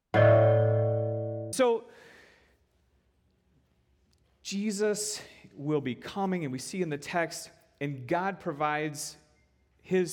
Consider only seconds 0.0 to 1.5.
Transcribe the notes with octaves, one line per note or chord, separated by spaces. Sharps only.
A2 D5 D#5 F#5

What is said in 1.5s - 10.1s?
so Jesus will be coming, and we see in the text, and God provides his